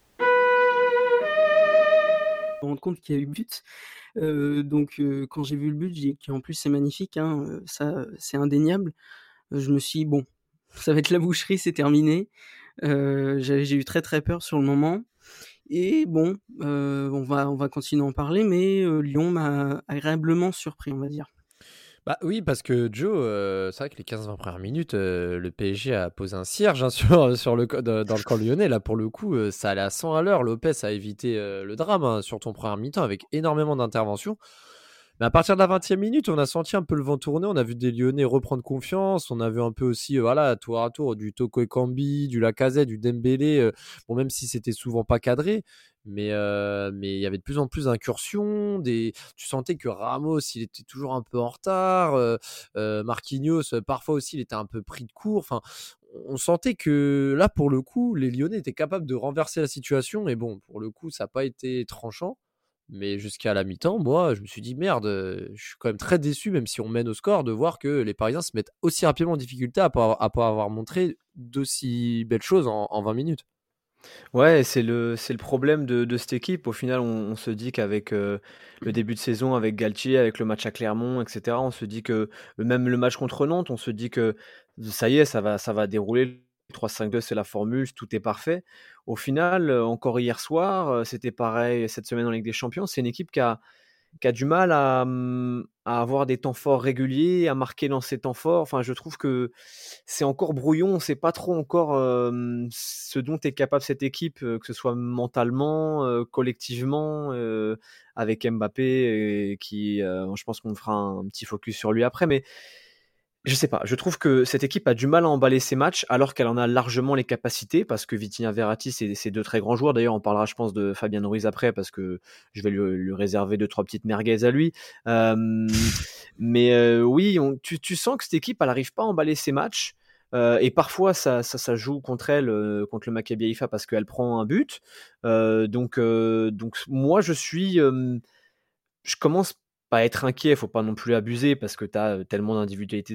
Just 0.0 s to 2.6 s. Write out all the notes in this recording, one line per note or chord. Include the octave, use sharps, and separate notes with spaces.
B4
D#5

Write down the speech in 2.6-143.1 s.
rendre compte qu'il y a eu but. Euh, donc quand j'ai vu le but, qui en plus c'est magnifique, hein, ça c'est indéniable. je me suis dit, bon, ça va être la boucherie, c'est terminé. j'ai eu très très peur sur le moment. Et bon, euh, on, va, on va continuer à en parler, mais euh, Lyon m'a agréablement surpris, on va dire. Bah oui, parce que Joe, euh, c'est vrai que les 15-20 premières minutes, le PSG a posé un cierge hein, sur, sur le, dans le camp lyonnais. Là, pour le coup, ça allait à 100 à l'heure. Lopez a évité le drame hein, sur ton premier mi-temps avec énormément d'interventions. Mais à partir de la 20e minute, on a senti un peu le vent tourner. On a vu des Lyonnais reprendre confiance. On a vu un peu aussi, euh, voilà, tour à tour, du Toko Ekambi, du Lacazette, du Dembélé. Euh, bon, même si c'était souvent pas cadré, mais euh, mais il y avait de plus en plus d'incursions. Des, tu sentais que Ramos, il était toujours un peu en retard. Euh, Marquinhos, parfois aussi, il était un peu pris de court. Enfin, on sentait que là, pour le coup, les Lyonnais étaient capables de renverser la situation. Et bon, pour le coup, ça n'a pas été tranchant. Mais jusqu'à la mi-temps, moi, je me suis dit merde, euh, je suis quand même très déçu, même si on mène au score, de voir que les Parisiens se mettent aussi rapidement en difficulté à pas, à pas avoir montré d'aussi belles choses en, 20 minutes. Ouais, c'est le, c'est le problème de, de cette équipe. Au final, on, se dit qu'avec euh, le début de saison, avec Galtier, avec le match à Clermont, etc., on se dit que même le match contre Nantes, on se dit que ça y est, ça va, ça va dérouler 3-5-2, c'est la formule, tout est parfait. Au final, euh, encore hier soir, euh, c'était pareil cette semaine en Ligue des Champions. C'est une équipe qui a, du mal à, hum, à, avoir des temps forts réguliers, à marquer dans ses temps forts. Enfin, je trouve que c'est encore brouillon. On ne sait pas trop encore euh, ce dont est capable cette équipe, que ce soit mentalement, collectivement, avec Mbappé, qui, je pense qu'on fera un petit focus sur lui après. Mais je sais pas, je trouve que cette équipe a du mal à emballer ses matchs alors qu'elle en a largement les capacités parce que Vitinha Verratti c'est deux très grands joueurs. D'ailleurs, on parlera je pense de Fabien Ruiz après parce que je vais lui, réserver deux trois petites merguez à lui. Euh, mais euh, oui, tu, tu, sens que cette équipe elle arrive pas à emballer ses matchs. Euh, et parfois, ça, ça, ça, joue contre elle, euh, contre le Maccabi Haifa, parce qu'elle prend un but. Euh, donc, donc, moi, je suis, je commence pas être inquiet, faut pas non plus abuser parce que tu as euh, tellement d'individualités